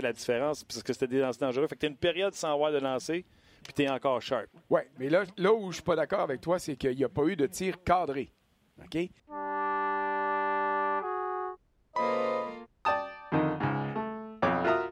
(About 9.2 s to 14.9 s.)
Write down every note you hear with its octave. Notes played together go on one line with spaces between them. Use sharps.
G3 D4
F#4 G#4
C#3 A#3 F4 A4 B4 C5 D#5 B5
D5 G5 A5 D#6
F2 D3 D#3 D#4
C#2 G#2
A3
B1 F2 C#5 D6
F4 F#4 A#4 E5 A#5 D#6